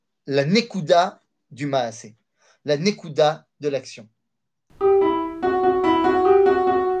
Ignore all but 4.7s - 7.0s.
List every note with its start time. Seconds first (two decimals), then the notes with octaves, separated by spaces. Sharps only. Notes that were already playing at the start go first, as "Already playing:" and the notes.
4.81 G4
5.01 E4
5.43 F#4
5.63 F#4
5.84 E4
6.04 F#4
6.25 G4
6.46 F#4
6.67 F#4